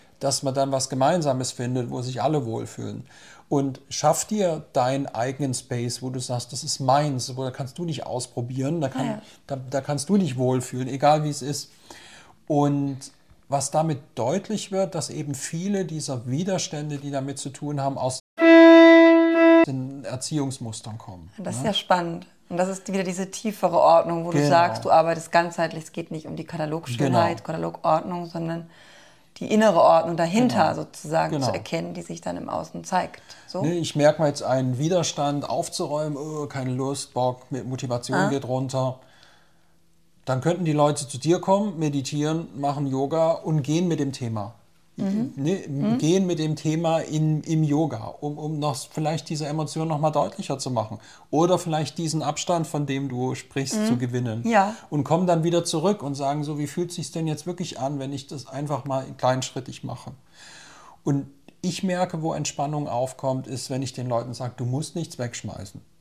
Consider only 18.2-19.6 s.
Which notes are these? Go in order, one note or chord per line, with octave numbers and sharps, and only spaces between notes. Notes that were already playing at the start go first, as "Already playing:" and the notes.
E4
E4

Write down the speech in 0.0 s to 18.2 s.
dass man dann was Gemeinsames findet, wo sich alle wohlfühlen. Und schaff dir deinen eigenen Space, wo du sagst, das ist meins, wo da kannst du dich ausprobieren, da, kann, ja. da, da kannst du dich wohlfühlen, egal wie es ist. Und was damit deutlich wird, dass eben viele dieser Widerstände, die damit zu tun haben, aus